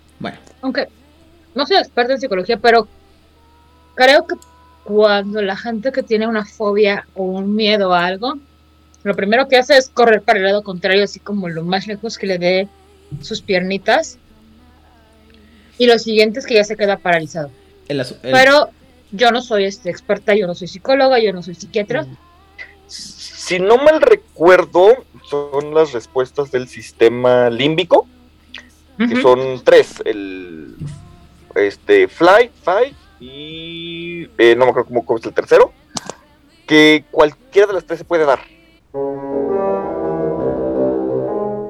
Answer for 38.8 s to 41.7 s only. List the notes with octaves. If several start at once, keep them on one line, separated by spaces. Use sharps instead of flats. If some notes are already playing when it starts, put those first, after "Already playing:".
C#3
C#3
D#2
G3
E3
D#2
E3
D#2
C2
C2
C2
C2
C2
G#3